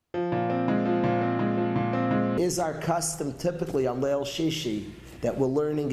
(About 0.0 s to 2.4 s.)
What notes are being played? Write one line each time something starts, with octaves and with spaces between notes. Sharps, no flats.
F3
A#2
C4
G#3
F3
A#2
C4
G#3
F3
A#2
C4
G#3